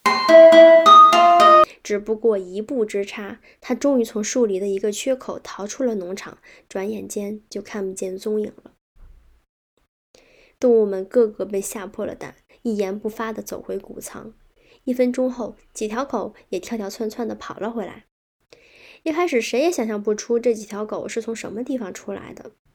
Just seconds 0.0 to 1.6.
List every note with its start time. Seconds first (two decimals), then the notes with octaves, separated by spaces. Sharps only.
0.06 C6
0.29 E4
0.52 E4
0.86 D#6
1.13 F4
1.40 D#5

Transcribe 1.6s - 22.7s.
只不过一步之差，他终于从树里的一个缺口逃出了农场，转眼间就看不见踪影了。动物们个个被吓破了胆，一言不发地走回谷仓。一分钟后，几条狗也跳跳窜窜地跑了回来。一开始，谁也想象不出这几条狗是从什么地方出来的。